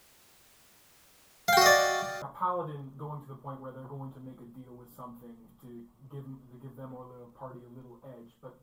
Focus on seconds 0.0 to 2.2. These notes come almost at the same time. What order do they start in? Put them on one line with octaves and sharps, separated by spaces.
F5 G5 F#4 D#5 D5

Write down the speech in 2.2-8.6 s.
a paladin going to the point where they're going to make a deal with something to give to give them or their party a little edge, but